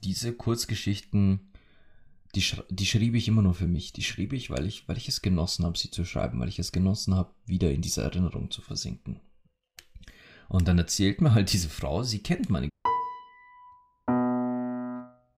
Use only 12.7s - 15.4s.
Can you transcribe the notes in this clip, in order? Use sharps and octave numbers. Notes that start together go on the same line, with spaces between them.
B5
B2